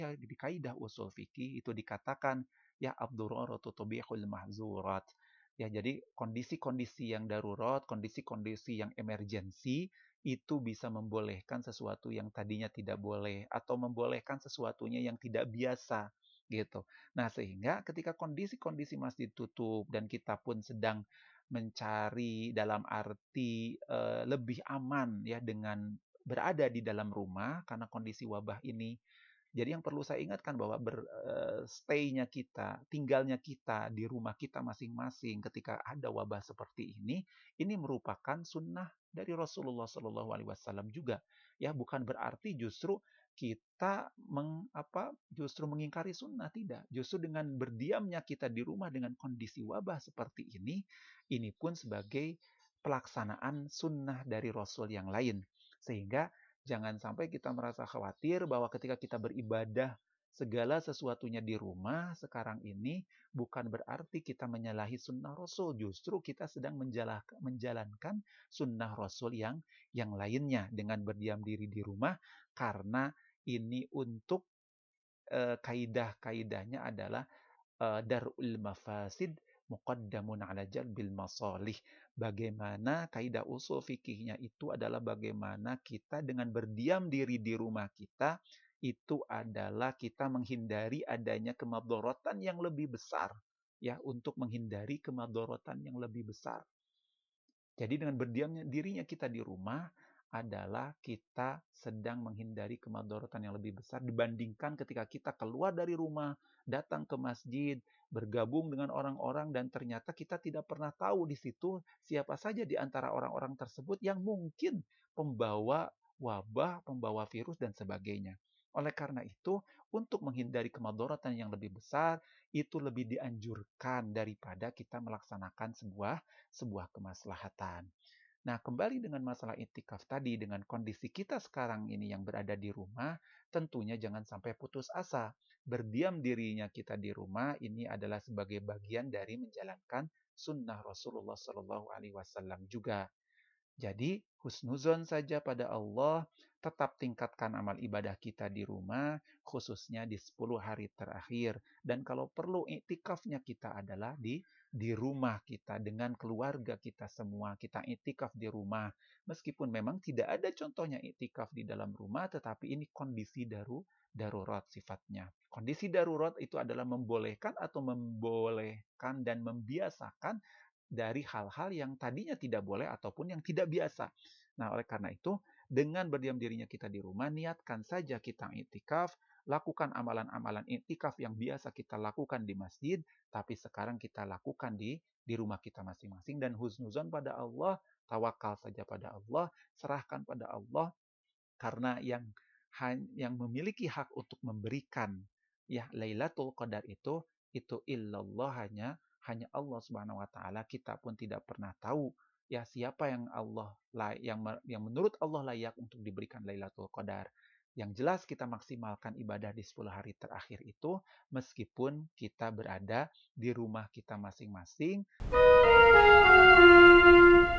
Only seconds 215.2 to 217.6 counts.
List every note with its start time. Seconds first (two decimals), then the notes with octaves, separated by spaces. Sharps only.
215.33 B4 D#5
215.63 A#4 F5
215.94 G#4
216.24 F#4
216.55 F4
217.01 F4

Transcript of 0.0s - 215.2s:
ya, di kaidah usul fikih itu dikatakan ya abdurratu tubihul mahzurat. Ya jadi kondisi-kondisi yang darurat, kondisi-kondisi yang emergensi itu bisa membolehkan sesuatu yang tadinya tidak boleh atau membolehkan sesuatunya yang tidak biasa gitu. Nah, sehingga ketika kondisi-kondisi masjid tutup dan kita pun sedang mencari dalam arti uh, lebih aman ya dengan berada di dalam rumah karena kondisi wabah ini. Jadi yang perlu saya ingatkan bahwa berstay-nya uh, kita, tinggalnya kita di rumah kita masing-masing ketika ada wabah seperti ini, ini merupakan sunnah dari Rasulullah Wasallam juga. Ya, bukan berarti justru kita meng, apa, justru mengingkari sunnah tidak. Justru dengan berdiamnya kita di rumah dengan kondisi wabah seperti ini, ini pun sebagai pelaksanaan sunnah dari Rasul yang lain. Sehingga jangan sampai kita merasa khawatir bahwa ketika kita beribadah segala sesuatunya di rumah sekarang ini bukan berarti kita menyalahi sunnah Rasul. Justru kita sedang menjalankan sunnah Rasul yang yang lainnya dengan berdiam diri di rumah karena ini untuk uh, kaidah-kaidahnya adalah uh, darul mafasid muqaddamun ala jalbil masalih. Bagaimana kaidah usul fikihnya itu adalah bagaimana kita dengan berdiam diri di rumah kita itu adalah kita menghindari adanya kemadorotan yang lebih besar ya untuk menghindari kemadorotan yang lebih besar. Jadi dengan berdiamnya dirinya kita di rumah adalah kita sedang menghindari kemadorotan yang lebih besar dibandingkan ketika kita keluar dari rumah, datang ke masjid, bergabung dengan orang-orang dan ternyata kita tidak pernah tahu di situ siapa saja di antara orang-orang tersebut yang mungkin pembawa wabah, pembawa virus dan sebagainya. Oleh karena itu, untuk menghindari kemadorotan yang lebih besar, itu lebih dianjurkan daripada kita melaksanakan sebuah sebuah kemaslahatan. Nah, kembali dengan masalah itikaf tadi, dengan kondisi kita sekarang ini yang berada di rumah, tentunya jangan sampai putus asa. Berdiam dirinya kita di rumah ini adalah sebagai bagian dari menjalankan sunnah Rasulullah Shallallahu Alaihi Wasallam juga. Jadi, husnuzon saja pada Allah, tetap tingkatkan amal ibadah kita di rumah, khususnya di 10 hari terakhir. Dan kalau perlu iktikafnya kita adalah di di rumah kita dengan keluarga kita semua. Kita iktikaf di rumah. Meskipun memang tidak ada contohnya iktikaf di dalam rumah, tetapi ini kondisi daru darurat sifatnya. Kondisi darurat itu adalah membolehkan atau membolehkan dan membiasakan dari hal-hal yang tadinya tidak boleh ataupun yang tidak biasa. Nah, oleh karena itu, dengan berdiam dirinya kita di rumah, niatkan saja kita itikaf, lakukan amalan-amalan itikaf yang biasa kita lakukan di masjid, tapi sekarang kita lakukan di di rumah kita masing-masing dan husnuzon pada Allah, tawakal saja pada Allah, serahkan pada Allah karena yang yang memiliki hak untuk memberikan ya Lailatul Qadar itu itu illallah hanya hanya Allah Subhanahu wa taala. Kita pun tidak pernah tahu ya siapa yang Allah yang yang menurut Allah layak untuk diberikan Lailatul Qadar. Yang jelas kita maksimalkan ibadah di 10 hari terakhir itu meskipun kita berada di rumah kita masing-masing